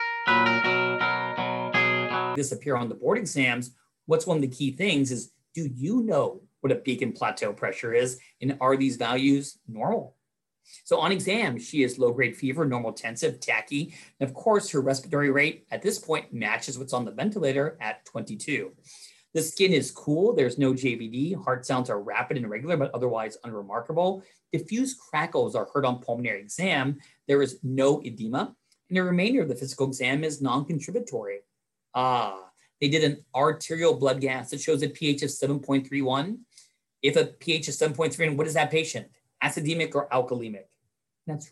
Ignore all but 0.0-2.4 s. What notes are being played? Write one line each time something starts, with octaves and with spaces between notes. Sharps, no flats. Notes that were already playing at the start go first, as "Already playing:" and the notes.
Already playing: A#4
A#2 F#3 B4
A#4
B2 F#3 A#4
B2 F#3 A#4
B2 F#3
B2 F#3 G#4
B2 F#3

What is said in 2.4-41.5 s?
this appear on the board exams, what's one of the key things is do you know what a peak and plateau pressure is? And are these values normal? So on exam, she has low grade fever, normotensive, tachy. And of course, her respiratory rate at this point matches what's on the ventilator at 22. The skin is cool. There's no JVD. Heart sounds are rapid and regular, but otherwise unremarkable. Diffuse crackles are heard on pulmonary exam. There is no edema. And the remainder of the physical exam is non contributory. Ah, they did an arterial blood gas that shows a pH of 7.31. If a pH is 7.3, what is that patient? Acidemic or alkalemic? That's